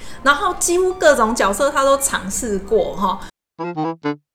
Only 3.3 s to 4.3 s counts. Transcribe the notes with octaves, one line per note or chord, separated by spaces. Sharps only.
E3
F3
D#3
E3
D3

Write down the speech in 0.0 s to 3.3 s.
然后几乎各种角色他都尝试过哈。